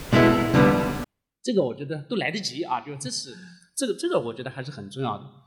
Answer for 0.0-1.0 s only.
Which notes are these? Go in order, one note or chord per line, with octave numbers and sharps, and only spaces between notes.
B2 G#3 B3 E4 A4
D#2 D3 G3 B3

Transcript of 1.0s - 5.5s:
这个我觉得都来得及啊，就这是这个这个我觉得还是很重要的。